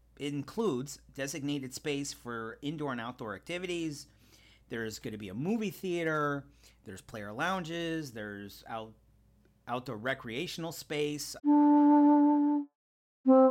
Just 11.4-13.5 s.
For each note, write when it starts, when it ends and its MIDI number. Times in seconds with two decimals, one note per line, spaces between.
11.45 12.57 62
13.26 13.46 60